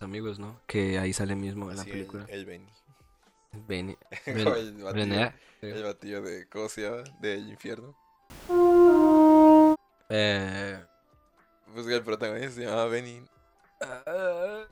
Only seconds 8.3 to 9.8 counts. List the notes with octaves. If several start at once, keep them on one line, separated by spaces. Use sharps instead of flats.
F4
D#4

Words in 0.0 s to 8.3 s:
amigos, ¿no? Que ahí sale mismo en la película. El, el Benny. Benny. el, batillo, el batillo de, ¿cómo se llama? Del infierno.